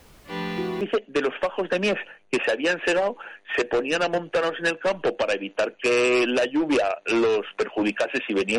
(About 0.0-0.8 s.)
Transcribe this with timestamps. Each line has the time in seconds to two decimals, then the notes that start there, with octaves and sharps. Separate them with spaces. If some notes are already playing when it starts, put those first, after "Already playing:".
0.25 F3 A3 D4 G4 B4
0.57 E4 F#4